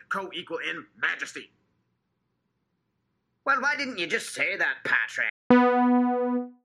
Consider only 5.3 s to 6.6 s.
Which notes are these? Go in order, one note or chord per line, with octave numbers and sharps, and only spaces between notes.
B3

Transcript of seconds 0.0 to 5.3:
co equal in majesty. Well, why didn't you just say that, Patrick?